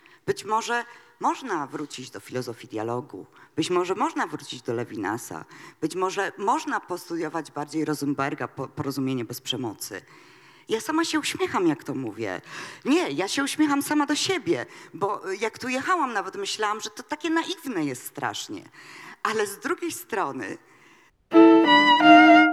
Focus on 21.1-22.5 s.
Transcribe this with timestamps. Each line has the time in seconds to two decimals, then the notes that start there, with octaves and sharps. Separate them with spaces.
21.32 E4 A4
21.67 D4 B5
21.99 D#4 F5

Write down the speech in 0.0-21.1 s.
Być może można wrócić do filozofii dialogu, być może można wrócić do Lewinasa, być może można postudiować bardziej Rosenberga, po- porozumienie bez przemocy. Ja sama się uśmiecham, jak to mówię. Nie, ja się uśmiecham sama do siebie, bo jak tu jechałam, nawet myślałam, że to takie naiwne jest strasznie. Ale z drugiej strony,